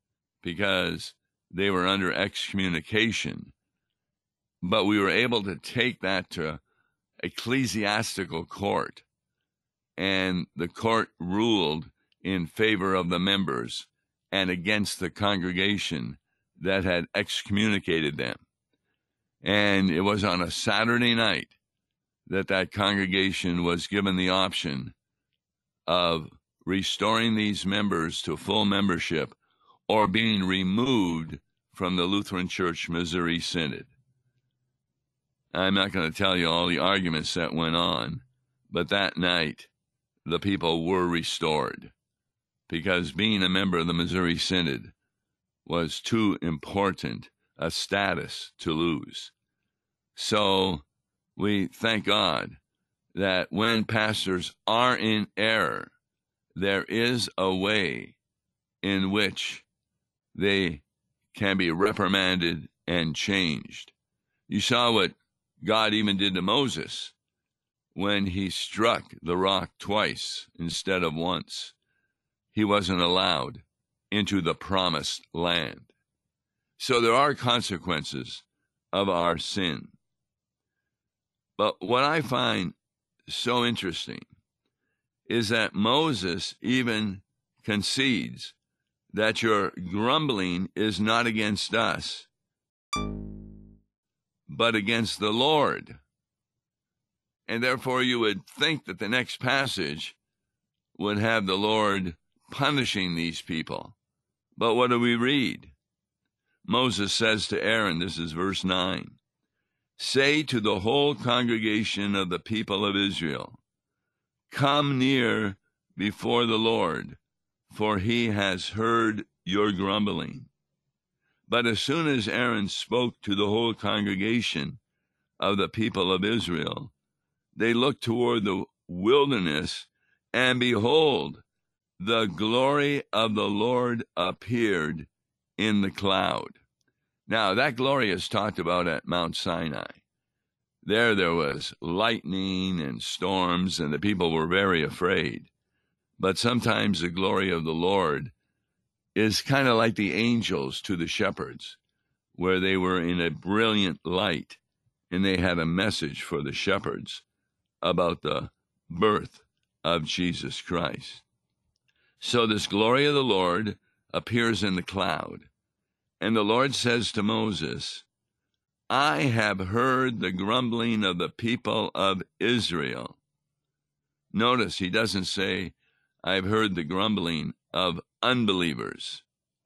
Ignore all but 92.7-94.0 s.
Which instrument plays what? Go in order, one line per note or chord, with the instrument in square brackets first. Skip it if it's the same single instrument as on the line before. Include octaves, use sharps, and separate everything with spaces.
[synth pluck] G#1 D6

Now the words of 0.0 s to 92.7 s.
because they were under excommunication. But we were able to take that to ecclesiastical court, and the court ruled in favor of the members and against the congregation that had excommunicated them. And it was on a Saturday night that that congregation was given the option of restoring these members to full membership or being removed from the Lutheran Church Missouri Synod. I'm not going to tell you all the arguments that went on, but that night the people were restored because being a member of the Missouri Synod was too important a status to lose. So we thank God that when pastors are in error, there is a way in which they can be reprimanded and changed. You saw what God even did to Moses when he struck the rock twice instead of once. He wasn't allowed into the promised land. So there are consequences of our sin. But what I find so interesting is that Moses even concedes that your grumbling is not against us,